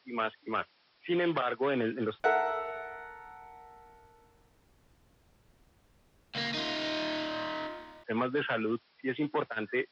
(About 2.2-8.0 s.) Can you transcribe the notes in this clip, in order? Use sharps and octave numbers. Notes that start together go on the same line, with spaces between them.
A4 A#4 E5 F#5
C#2 A#3
D#4 F4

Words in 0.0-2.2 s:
y más y más. Sin embargo, en, los